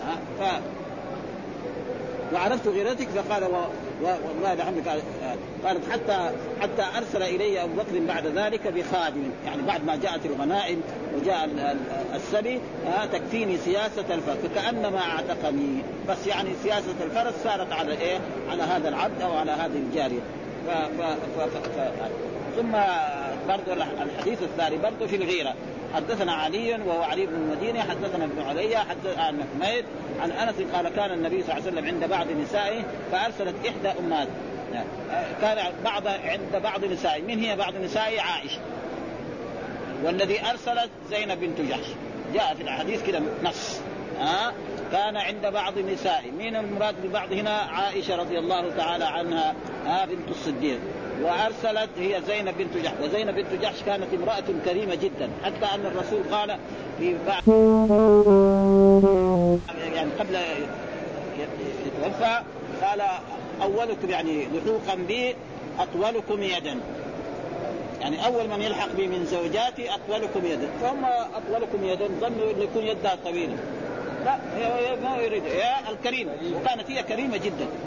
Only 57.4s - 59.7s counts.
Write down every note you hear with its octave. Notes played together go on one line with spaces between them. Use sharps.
A3
G#3
A3
G#3
G#3
G3
G3
F#3
F3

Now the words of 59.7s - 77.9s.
يعني قبل يتوفى قال أولكم يعني لحوقا بي أطولكم يدا. يعني أول من يلحق بي من زوجاتي أطولكم يدا. فهم أطولكم يدا ظنوا أن يكون يدها طويله لا هي ما يريد. هي الكريمة. وكانت هي كريمة جدا.